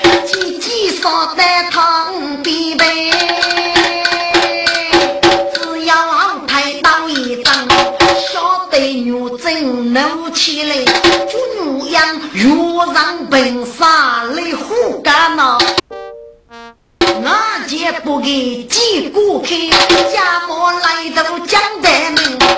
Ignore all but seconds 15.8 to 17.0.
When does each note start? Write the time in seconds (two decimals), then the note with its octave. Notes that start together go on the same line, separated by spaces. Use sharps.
15.91 G4 A#4 D5
16.51 A#3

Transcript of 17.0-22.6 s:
俺姐不给几顾客，家莫来到江台门，